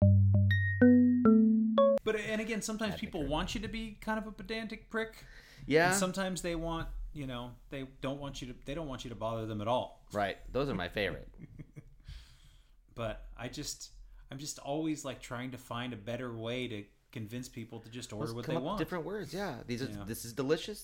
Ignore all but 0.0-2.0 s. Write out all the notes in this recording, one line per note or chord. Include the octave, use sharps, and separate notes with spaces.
G2
G2
A#6
B3
A3
C#5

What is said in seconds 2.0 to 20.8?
But and again, sometimes people want you to be kind of a pedantic prick. Yeah, And sometimes they want you know they don't want you to they don't want you to bother them at all. right. Those are my favorite. But I just I'm just always like trying to find a better way to convince people to just order Let's what they want. different words. Yeah, these are. Yeah. This is delicious.